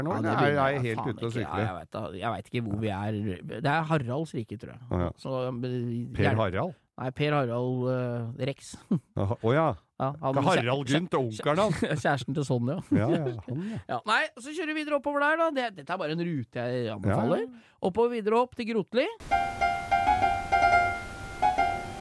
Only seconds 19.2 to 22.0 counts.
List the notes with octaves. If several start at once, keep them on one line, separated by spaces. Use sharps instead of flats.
F5 G5
F5 G5
F5 G5
F#5 G#5
F5 G5
F5 G5
F5 G5
F5 G5
F#5 G#5
F5 G5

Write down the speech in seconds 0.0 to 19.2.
nå, Ja, eller er jeg helt ute og sykle? Ja, jeg, vet ikke hvor vi er. Det er Haralds rike, tror jeg. Ah, ja. Så, jeg Per Harald? Nei, Per Harald uh, Rex. Å ja. Ja, han- Harald Gynt og onkelen hans. Kjæresten til Sonja. Ja, ja, han, ja. Ja, nei, så kjører vi videre oppover der, da. Det, dette er bare en rute jeg anbefaler. Oppover videre opp til Grotli.